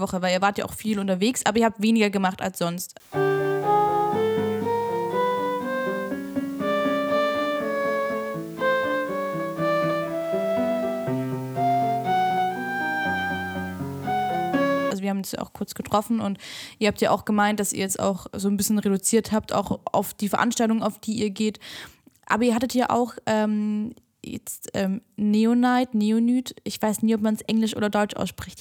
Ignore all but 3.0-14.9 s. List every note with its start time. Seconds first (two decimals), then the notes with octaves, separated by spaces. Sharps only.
3.14 D3 G4
3.38 D4
3.63 F3 G#4
3.88 F3
4.12 G#2 A4
4.37 G#2
4.62 G#2 A#4
4.88 F3
5.12 G3 B4
5.37 D4
5.61 B3 C5
5.86 G3
6.11 C#4
6.36 C#4
6.60 G#3 D5
6.85 C#4
7.10 A3 D5
7.35 D4
7.60 A3 C#5
7.85 A3
8.10 A3
8.34 E3
8.58 A3 C5
8.83 D4
9.08 G3 C#5
9.33 E3
9.58 E3 D5
9.82 E3
10.07 E4 E5
10.32 G3
10.57 B3
10.83 G4
11.07 C3
11.32 C3
11.56 C3 F5
11.82 A3
12.05 F#3 F#5
12.30 F#3
12.56 B3 G5
12.80 D#4
13.05 F#2
13.30 F#2
13.55 F#2
13.80 C#3
14.04 G#3 F#5
14.29 F3
14.53 C#4 C#5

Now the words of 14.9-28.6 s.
Also, wir haben uns ja auch kurz getroffen und ihr habt ja auch gemeint, dass ihr jetzt auch so ein bisschen reduziert habt, auch auf die Veranstaltungen, auf die ihr geht. Aber ihr hattet ja auch ähm, jetzt ähm, Neonite, Neonite. Ich weiß nie, ob man es Englisch oder Deutsch ausspricht.